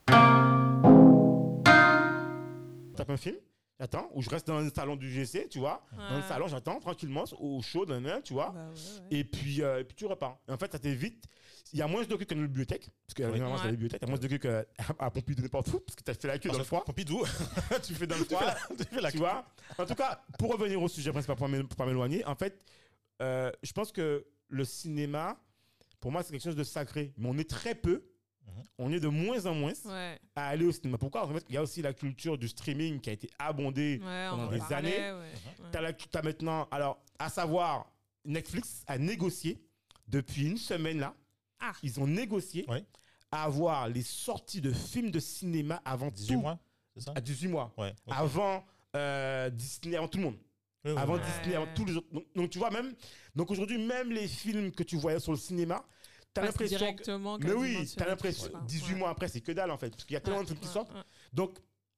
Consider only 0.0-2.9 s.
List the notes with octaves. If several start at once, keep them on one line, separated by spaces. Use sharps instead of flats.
C3 A#3
E3 G#3 C4
D#4 F4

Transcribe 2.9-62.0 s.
tape un film, j'attends, ou je reste dans le salon du GC, tu vois. Dans le salon, j'attends tranquillement, au chaud, nan, nan, tu vois. Bah ouais, ouais. Et puis, euh, et puis tu repars. Et en fait, ça t'évite. Il y a moins de queues que dans la bibliothèque, parce que Oui. généralement, c'est la bibliothèque, il y a moins de queues qu'à à Pompidou n'importe où, parce que t'as fait la queue dans le froid. Pompidou, tu fais dans le tu froid. tu fais la tu vois En tout cas, pour revenir au sujet principal, pour pas m'éloigner, en fait, euh, je pense que le cinéma, pour moi, c'est quelque chose de sacré. Mais on est très peu. On est de moins en moins Ouais, à aller au cinéma. Pourquoi? En fait, il y a aussi la culture du streaming qui a été abondée. ouais, pendant en des années, ouais. T'as la- T'as maintenant, alors, à savoir, Netflix a négocié depuis une semaine là. Ah. Ils ont négocié Ouais. à avoir les sorties de films de cinéma avant 18 tout. mois, c'est ça? À 18 mois. Avant euh, Disney, avant tout le monde. Oui, oui, avant. Disney, avant tous les autres. Donc, donc, tu vois, même. Donc aujourd'hui, même les films que tu voyais sur le cinéma, t'as l'impression. que-. Mais oui, t'as l'impression. quoi. 18 Ouais. mois après, c'est que dalle en fait. Parce qu'il y a tellement Ouais, de films qui sortent. ouais. Donc,